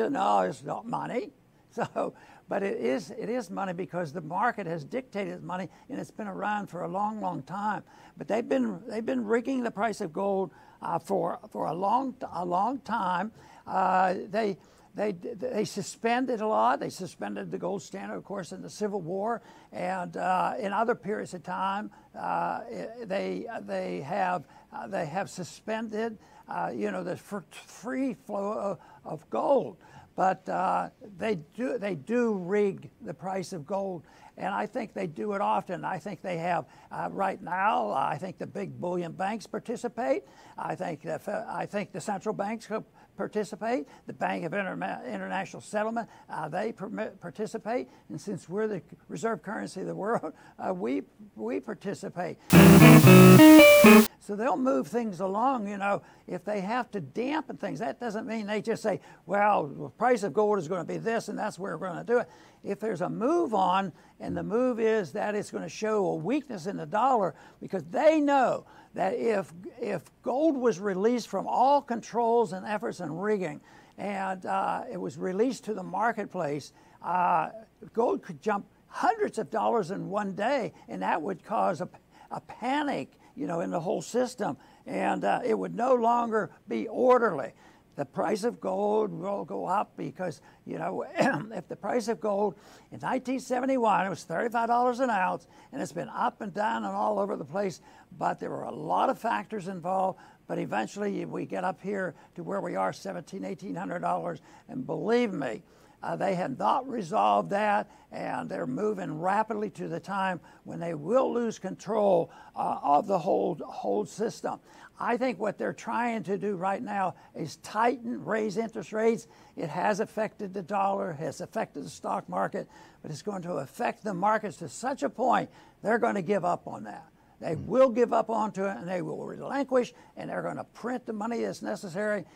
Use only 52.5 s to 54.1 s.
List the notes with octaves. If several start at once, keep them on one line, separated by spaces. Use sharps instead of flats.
F2 E3 G3
D#3 A3 B3
C3 F#3
D#4
D5
A3 G#4 A4